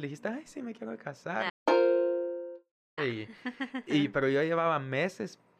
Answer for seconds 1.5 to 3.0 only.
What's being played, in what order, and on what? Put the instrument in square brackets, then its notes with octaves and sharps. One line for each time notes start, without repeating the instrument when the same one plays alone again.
[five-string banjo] F4 A#4 C5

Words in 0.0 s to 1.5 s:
dijiste, ay, sí, me quiero casar.